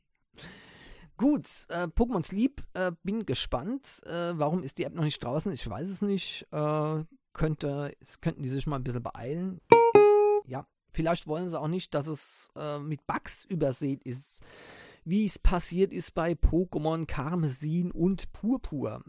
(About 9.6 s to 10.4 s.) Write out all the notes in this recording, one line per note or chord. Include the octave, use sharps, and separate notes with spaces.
A#4
G#4